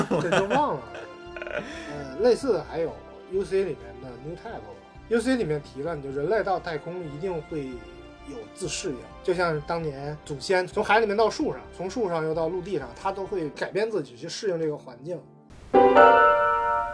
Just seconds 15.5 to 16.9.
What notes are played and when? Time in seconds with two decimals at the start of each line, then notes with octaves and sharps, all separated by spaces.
15.74 C4 G4 B4
15.95 A#4 D5 F5 E6 F#6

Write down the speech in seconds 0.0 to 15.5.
对就忘了。呃，类似的还有 UC 里面的 New Type。UC 里面提了，你就人类到太空一定会 有自适应，就像当年祖先从海里面到树上，从树上又到陆地上，他都会改变自己去适应这个环境。